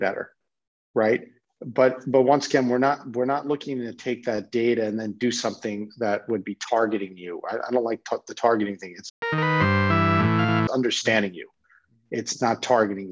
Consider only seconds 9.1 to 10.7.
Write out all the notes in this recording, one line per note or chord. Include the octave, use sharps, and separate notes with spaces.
A#4
D#3
A#4
B4
G2 C5
E3 E5
A2
F5
E3